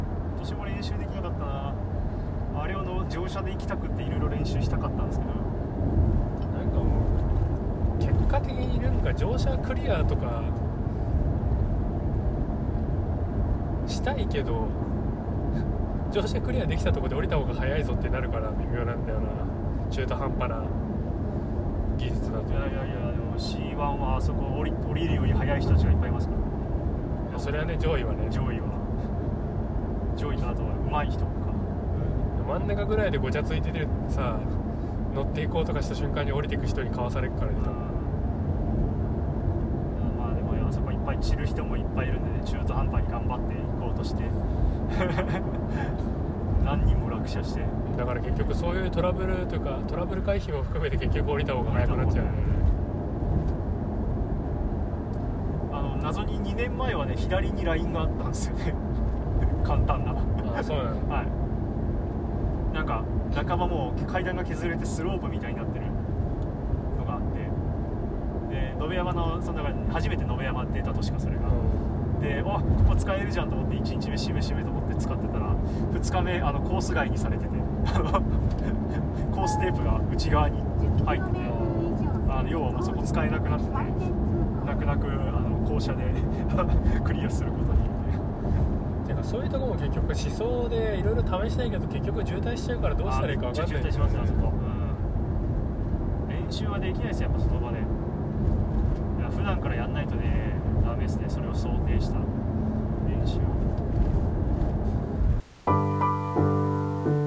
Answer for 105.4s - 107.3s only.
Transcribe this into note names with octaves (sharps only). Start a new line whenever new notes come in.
G2 D3 B5 D6
B5 D6
G2 D3
D3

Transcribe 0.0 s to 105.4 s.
今年も練習できなかったな。あれをの乗車で行きたくっていろいろ練習したかったんですけど。なんかもう結果的になんか乗車クリアとかしたいけど乗車クリアできたところで降りた方が早いぞってなるから微妙なんだよな。中途半端な技術だと。いやいやいやでも C1 はあそこ降り降りるより速い人たちがいっぱいいますから。いやそれはね上位はね。上位は。上位とあとは上手い人とか。真ん中ぐらいでごちゃついててさ乗っていこうとかした瞬間に降りていく人にかわされるからね。まあでもあそこいっぱい散る人もいっぱいいるんでね中途半端に頑張っていこうとして落車して。だから結局そういうトラブルというかトラブル回避も含めて結局降りた方が早くなっちゃう。ね あの謎に2年前はね左にラインがあったんですよね。簡単な。あそうなの？はい。なんか半ばもう階段が削れてスロープみたいになってるのがあって。で延山のその中に初めて延山出た年かそれが、であここ使えるじゃんと思って1日目しめしめと思って使ってたら2日目あのコース外にされてて コーステープが内側に入っててあの要はもうそこ使えなくなってて泣く泣くあの校舎でクリアすることに。ていうかそういうとこも結局思想でいろいろ試したいけど結局渋滞しちゃうからどうしたらいいか分かんない。渋滞しますねあそこ、うん、練習はできないですよやっぱその場で。いや普段からやんないとねダメですねそれを想定した練習